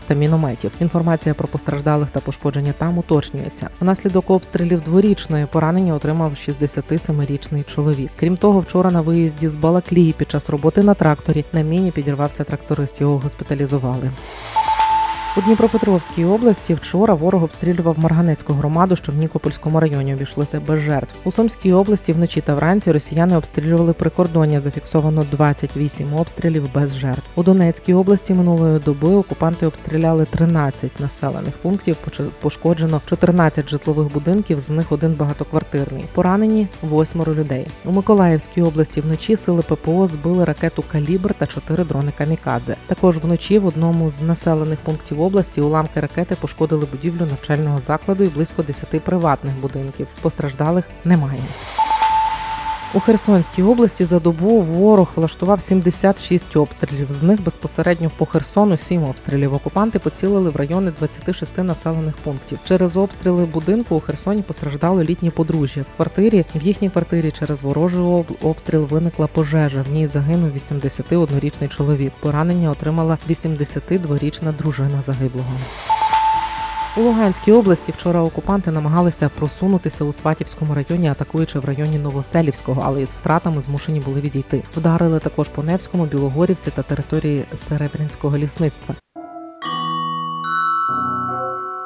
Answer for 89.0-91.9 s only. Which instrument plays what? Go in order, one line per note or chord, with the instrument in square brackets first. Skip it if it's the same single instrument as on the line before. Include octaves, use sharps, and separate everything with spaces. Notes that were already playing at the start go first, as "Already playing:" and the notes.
[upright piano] E4 F5
[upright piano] E3 B3 A#6 [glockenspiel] C#6 D6 F#7
[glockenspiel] E6 F#6
[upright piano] F#2 B2
F#4 C5